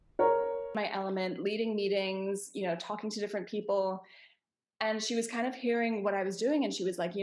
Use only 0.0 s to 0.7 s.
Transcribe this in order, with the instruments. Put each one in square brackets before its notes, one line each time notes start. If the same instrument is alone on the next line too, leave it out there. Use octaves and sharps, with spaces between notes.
[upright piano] A#4 C#5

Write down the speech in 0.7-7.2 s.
my element, leading meetings, you know, talking to different people. And she was kind of hearing what I was doing, and she was like, you